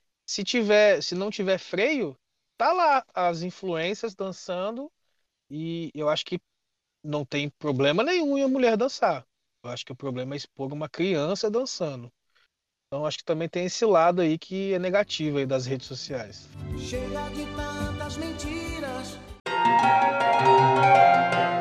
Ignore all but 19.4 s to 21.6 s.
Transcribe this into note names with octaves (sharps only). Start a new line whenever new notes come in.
F3 A#5
A#3
G#5
C#4 G5
C#4
A#3 F5
G#5
C3
A#5
C3 G#5
C#4
G5
F3 F5
C4
F3 F5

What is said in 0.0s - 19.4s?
se tiver, se não tiver freio, tá lá as influências dançando e eu acho que não tem problema nenhum em a mulher dançar. Eu acho que o problema é expor uma criança dançando. Então acho que também tem esse lado aí que é negativo aí das redes sociais. Chega de tantas mentiras.